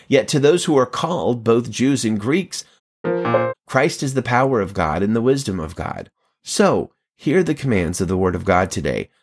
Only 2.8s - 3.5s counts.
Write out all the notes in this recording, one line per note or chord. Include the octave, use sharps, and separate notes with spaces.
F3 A#4
A#2
C5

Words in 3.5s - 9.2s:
Christ is the power of God and the wisdom of God. So, hear the commands of the Word of God today.